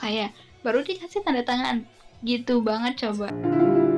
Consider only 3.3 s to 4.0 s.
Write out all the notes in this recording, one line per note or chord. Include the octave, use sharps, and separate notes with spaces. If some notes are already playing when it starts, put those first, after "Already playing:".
Already playing: A#1
D3 F4
E4
G3 F4
E4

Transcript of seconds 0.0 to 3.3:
saya. Baru dikasih tanda tangan. Gitu banget coba.